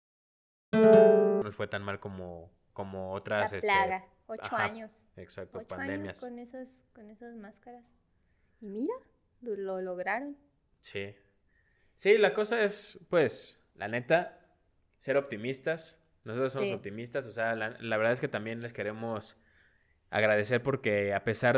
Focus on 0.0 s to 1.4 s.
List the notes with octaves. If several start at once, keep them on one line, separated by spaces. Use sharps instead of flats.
A3
G#3
G3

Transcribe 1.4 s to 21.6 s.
nos fue tan mal como, como otras. La este, plaga, ocho años. Exacto, pandemias. con esas, con esas máscaras. Y mira, lo lograron. Sí. Sí, la cosa es, pues, la neta, ser optimistas. Nosotros somos optimistas, o sea, la, la, verdad es que también les queremos agradecer porque a pesar